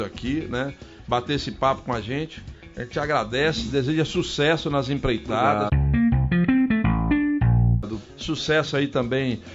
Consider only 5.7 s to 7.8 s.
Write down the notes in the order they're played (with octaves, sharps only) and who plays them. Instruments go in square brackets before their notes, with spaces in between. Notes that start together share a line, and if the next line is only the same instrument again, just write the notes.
[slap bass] C#2
A#3
C2
F3
C4
A3
A1
D4
A#1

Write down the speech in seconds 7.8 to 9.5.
Obrigado. sucesso aí também